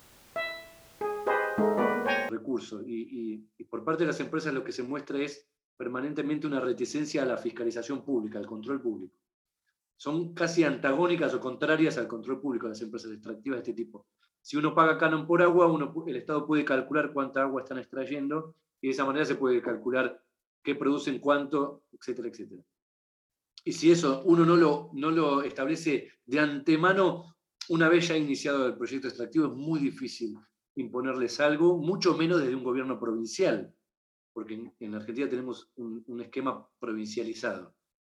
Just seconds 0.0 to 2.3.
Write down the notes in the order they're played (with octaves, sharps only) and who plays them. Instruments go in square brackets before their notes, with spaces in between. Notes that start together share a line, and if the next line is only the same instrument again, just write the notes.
[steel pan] E5
G#4
G4 G#4 B4 C5 D#5
G#3 A3 D#4
A#3 B3 F#4 B4 D5
C5 C#5 G5 G#5 A#5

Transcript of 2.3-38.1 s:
recurso. Y, y, por parte de las empresas lo que se muestra es permanentemente una reticencia a la fiscalización pública, al control público. Son casi antagónicas o contrarias al control público las empresas extractivas de este tipo. Si uno paga canon por agua, el Estado puede calcular cuánta agua están extrayendo y de esa manera se puede calcular qué producen cuánto, etcétera, etcétera. Y si eso uno no lo, no lo establece de antemano, una vez ya iniciado el proyecto extractivo, es muy difícil imponerles algo, mucho menos desde un gobierno provincial, porque en, Argentina tenemos un, esquema provincializado.